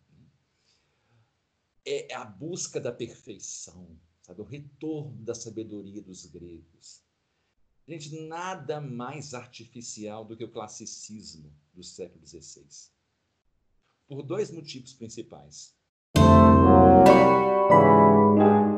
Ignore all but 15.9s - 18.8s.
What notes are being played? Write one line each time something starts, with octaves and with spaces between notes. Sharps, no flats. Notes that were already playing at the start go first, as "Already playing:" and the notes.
C2 F2 D3 A3 C5
F#3 A#3
G3 F#4 B5 C#6
G#2 C#3 E3 D5 B5
G2 G#3 D#4 G4 G#4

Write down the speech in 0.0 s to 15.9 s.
Né? É a busca da perfeição, sabe? o retorno da sabedoria dos gregos. Gente, nada mais artificial do que o classicismo do século XVI. Por dois motivos principais.